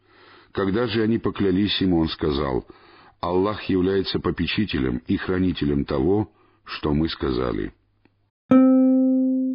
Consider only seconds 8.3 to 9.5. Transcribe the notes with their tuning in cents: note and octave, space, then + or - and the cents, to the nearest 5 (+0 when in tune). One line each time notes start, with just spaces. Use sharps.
C4 -10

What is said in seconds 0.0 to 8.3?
Когда же они поклялись ему, он сказал, «Аллах является попечителем и хранителем того, что мы сказали».